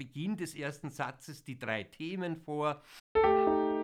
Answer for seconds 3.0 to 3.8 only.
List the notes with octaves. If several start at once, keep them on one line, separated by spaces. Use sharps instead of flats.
A4
A3 G4
D#4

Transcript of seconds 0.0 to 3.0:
Beginn des ersten Satzes die drei Themen vor.